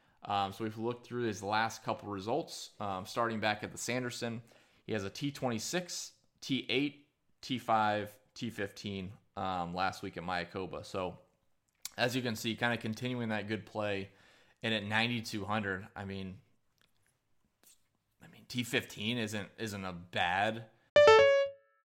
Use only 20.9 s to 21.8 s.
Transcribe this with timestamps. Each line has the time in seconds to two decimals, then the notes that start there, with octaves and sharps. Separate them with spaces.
20.96 D5
21.07 A4
21.19 C#5